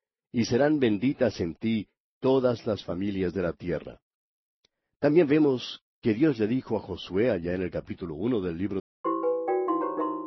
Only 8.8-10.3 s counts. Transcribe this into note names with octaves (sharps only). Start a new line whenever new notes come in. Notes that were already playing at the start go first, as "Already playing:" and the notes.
E4 G4 C5 C6
B4 G#5
F#4 A#4 D5 G5 G#5
D#4 E4 F5 C6
G4 C5 C#5 A#5
D#4 A#4 C5 E5 A#5 C6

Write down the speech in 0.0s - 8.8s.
y serán benditas en ti todas las familias de la tierra. También vemos que Dios le dijo a Josué allá en el capítulo uno del libro